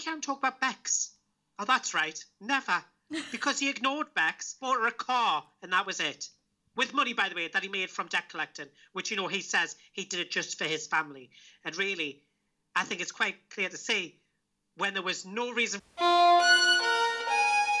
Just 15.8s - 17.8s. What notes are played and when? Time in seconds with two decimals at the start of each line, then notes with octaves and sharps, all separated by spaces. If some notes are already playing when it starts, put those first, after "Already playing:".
15.99 F4
16.41 F#6
16.81 A#4
17.29 G#5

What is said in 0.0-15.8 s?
hear him talk about Bex? Oh, that's right. Never. Because he ignored Bex, bought her a car, and that was it. With money, by the way, that he made from debt collecting, which, you know, he says he did it just for his family. And really, I think it's quite clear to see when there was no reason